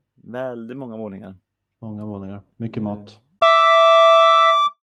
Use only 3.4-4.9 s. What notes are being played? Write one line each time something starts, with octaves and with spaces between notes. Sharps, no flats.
E5 D6